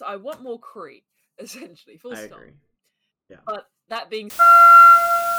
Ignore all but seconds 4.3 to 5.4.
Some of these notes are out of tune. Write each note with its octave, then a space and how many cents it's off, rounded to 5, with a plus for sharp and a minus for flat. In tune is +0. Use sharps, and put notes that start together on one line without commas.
F5 -35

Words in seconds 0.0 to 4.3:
I want more Cree essentially. Full I stop. agree. But that being